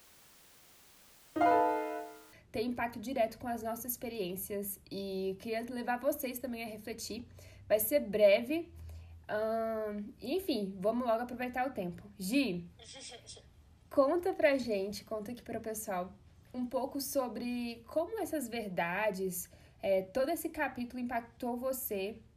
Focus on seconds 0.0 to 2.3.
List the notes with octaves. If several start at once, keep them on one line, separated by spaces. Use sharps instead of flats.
D#4 A4 B4 F5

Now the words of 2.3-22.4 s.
tem impacto direto com as nossas experiências e queria levar vocês também a refletir. Vai ser breve. Hum, enfim, vamos logo aproveitar o tempo. Gi, Conta pra gente, conta aqui para o pessoal um pouco sobre como essas verdades, é, todo esse capítulo impactou você